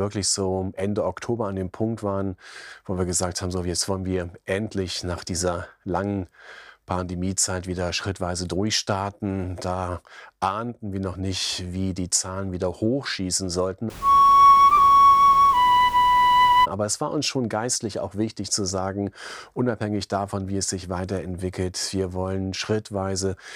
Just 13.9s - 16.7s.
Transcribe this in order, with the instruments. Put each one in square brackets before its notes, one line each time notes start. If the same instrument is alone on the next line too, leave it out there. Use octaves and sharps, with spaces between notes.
[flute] C#6
D6
C#6
B5
B5